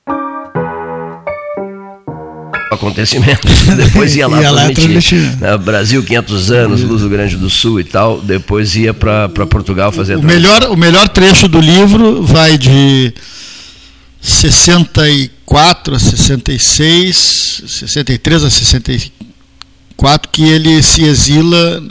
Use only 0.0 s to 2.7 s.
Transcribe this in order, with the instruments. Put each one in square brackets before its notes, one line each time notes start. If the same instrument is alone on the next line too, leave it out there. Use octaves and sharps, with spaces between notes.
[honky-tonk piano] C#4 D#4 D6 G6
E2 B4
D5 C#7
G3
D#2
E6 F6 G#6 C#7 D#7 E7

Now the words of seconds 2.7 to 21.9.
acontecimento, depois ia lá, transmitir. Né, Brasil 500 anos, Luz do Grande do Sul e tal, depois ia para Portugal fazer o melhor O melhor trecho do livro vai de 64 a 66, 63 a 64, que ele se exila